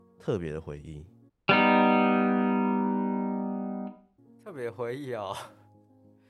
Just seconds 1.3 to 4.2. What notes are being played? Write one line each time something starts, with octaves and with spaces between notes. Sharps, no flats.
G3 B3 D#4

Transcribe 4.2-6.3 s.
特别回忆哦，